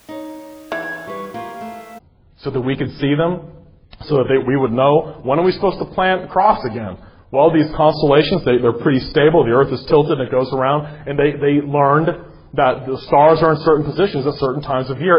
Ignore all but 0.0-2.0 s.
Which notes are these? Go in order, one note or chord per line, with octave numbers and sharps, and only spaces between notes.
D#4 C#5
E3 G#6
G3 B4 C#6
A#3 F4 G4 F5
A3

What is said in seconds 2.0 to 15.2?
So that we could see them, so that they, we would know when are we supposed to plant crops again. Well, these constellations, they, they're pretty stable. The earth is tilted and it goes around. And they, they learned that the stars are in certain positions at certain times of year.